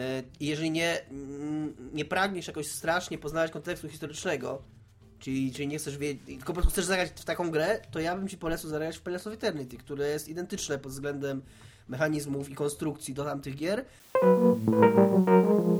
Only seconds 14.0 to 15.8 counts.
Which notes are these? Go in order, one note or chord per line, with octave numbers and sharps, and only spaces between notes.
C5
F#3 B4
A#3
A2
A2
B4
G3 A#4
G3
F#3
F#3 A#4
G#3
F3